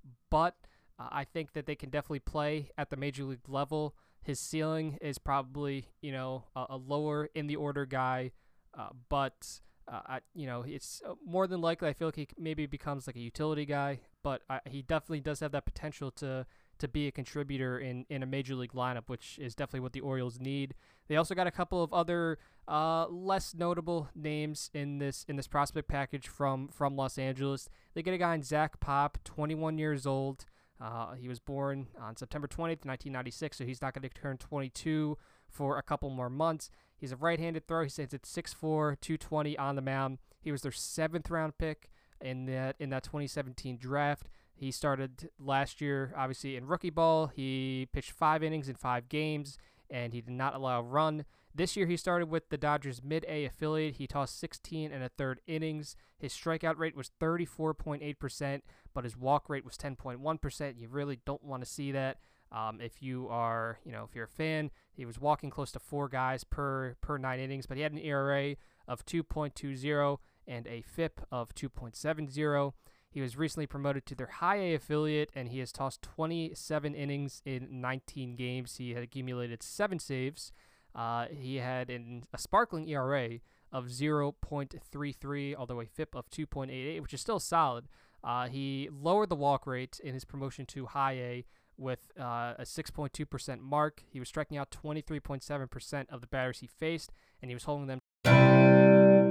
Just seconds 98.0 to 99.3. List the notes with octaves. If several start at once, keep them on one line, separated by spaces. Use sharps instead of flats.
C3 G3 E4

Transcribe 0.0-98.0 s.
but uh, I think that they can definitely play at the major league level. His ceiling is probably you know a, a lower in the order guy, uh, but uh, I, you know it's uh, more than likely I feel like he maybe becomes like a utility guy, but I, he definitely does have that potential to to be a contributor in, in a major league lineup, which is definitely what the Orioles need. They also got a couple of other uh, less notable names in this in this prospect package from from Los Angeles. They get a guy in Zach Pop, 21 years old. Uh, he was born on September 20th, 1996, so he's not going to turn 22 for a couple more months. He's a right handed thrower. He stands at 6'4, 220 on the mound. He was their seventh round pick in that in that 2017 draft. He started last year, obviously in rookie ball. He pitched five innings in five games and he did not allow a run. This year, he started with the Dodgers mid A affiliate. He tossed 16 and a third innings. His strikeout rate was 34.8%, but his walk rate was 10.1%. You really don't want to see that. Um, if you are, you know, if you're a fan, he was walking close to four guys per per nine innings, but he had an ERA of 2.20 and a FIP of 2.70. He was recently promoted to their high A affiliate, and he has tossed 27 innings in 19 games. He had accumulated seven saves. Uh, he had a sparkling ERA of 0.33, although a FIP of 2.88, which is still solid. Uh, he lowered the walk rate in his promotion to high A with uh, a 6.2% mark. He was striking out 23.7% of the batters he faced, and he was holding them